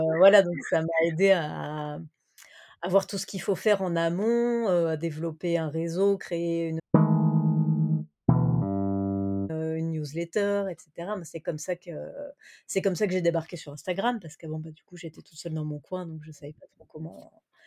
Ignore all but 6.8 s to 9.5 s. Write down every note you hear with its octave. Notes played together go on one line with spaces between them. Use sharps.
D#3 E3 G#3 A3
D2 B2 E3
G2